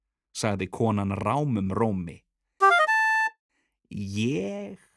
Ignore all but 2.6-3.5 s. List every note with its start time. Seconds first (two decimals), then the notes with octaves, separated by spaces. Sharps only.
2.61 G4
2.70 F5
2.79 D#5
2.88 A5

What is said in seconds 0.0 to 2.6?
sagði konan rámum rómi.